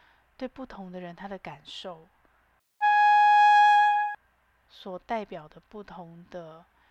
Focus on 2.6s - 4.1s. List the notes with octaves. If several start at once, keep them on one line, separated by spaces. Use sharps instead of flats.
G#5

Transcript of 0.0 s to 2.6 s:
对不同的人他的感受